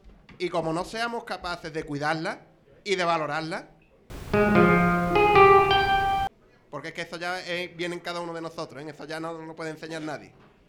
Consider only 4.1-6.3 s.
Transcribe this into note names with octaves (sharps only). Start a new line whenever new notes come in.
G#3
F3
G#4
G4
G5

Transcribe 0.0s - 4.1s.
Y como no seamos capaces de cuidarla y de valorarla,